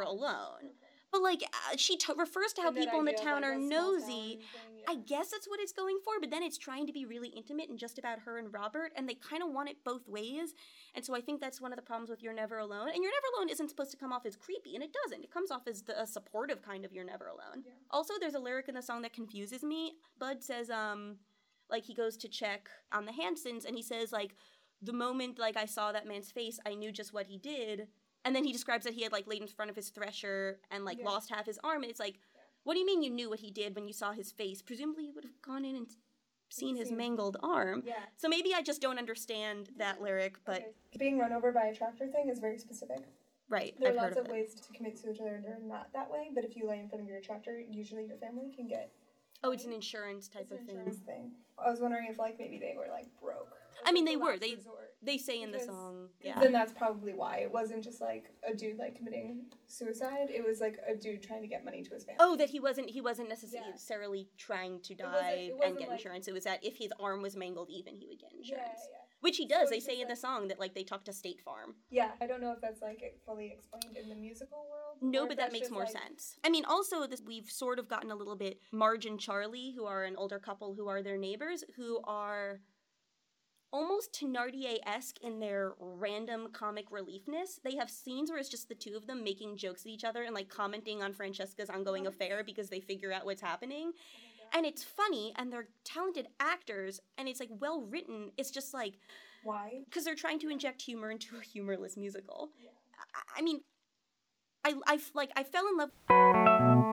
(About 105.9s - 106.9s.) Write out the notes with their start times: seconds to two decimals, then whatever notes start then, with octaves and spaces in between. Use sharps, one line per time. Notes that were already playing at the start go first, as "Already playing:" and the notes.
106.10 F#3 B4
106.34 A3
106.46 E5
106.59 B2